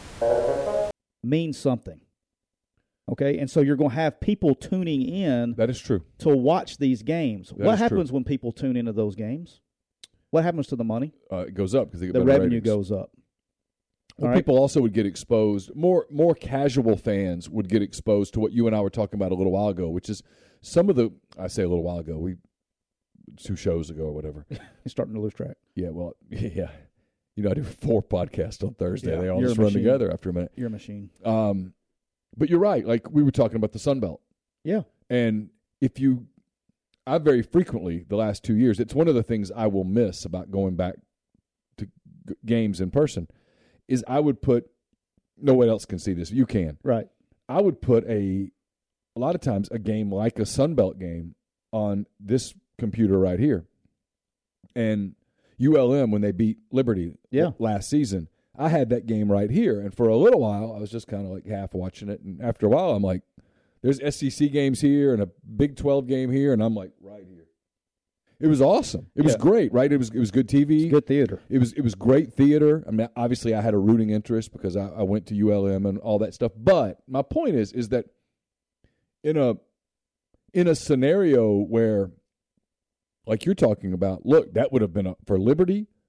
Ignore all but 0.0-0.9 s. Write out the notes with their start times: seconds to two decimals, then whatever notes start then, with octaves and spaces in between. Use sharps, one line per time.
0.21 A#2
0.29 B2
0.48 C#3
0.66 G#3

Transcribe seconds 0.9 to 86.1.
mean something. Okay, and so you're going to have people tuning in That is true. to watch these games. That what is true. happens when people tune into those games? What happens to the money? Uh, it goes up because The revenue ratings. goes up. Well, right. people also would get exposed. More more casual fans would get exposed to what you and I were talking about a little while ago, which is some of the. I say a little while ago. We two shows ago or whatever. You're starting to lose track. yeah. Well. Yeah. You know, I do four podcasts on Thursday. Yeah, they all just run together after a minute. You're a machine. Um, but you're right. Like we were talking about the Sun Belt. Yeah. And if you, I very frequently the last two years, it's one of the things I will miss about going back to g- games in person, is I would put. No one else can see this. You can. Right. I would put a, a lot of times a game like a Sun Belt game on this computer right here, and ULM when they beat Liberty Yeah. last season. I had that game right here, and for a little while, I was just kind of like half watching it, and after a while, I'm like, "There's SEC games here and a Big Twelve game here," and I'm like, "Right here." It was awesome. It was Yeah. great, right? It was it was good TV. It's good theater. It was it was great theater. I mean, obviously, I had a rooting interest because I, I went to ULM and all that stuff. But my point is, is that in a in a scenario where, like you're talking about, look, that would have been a, for Liberty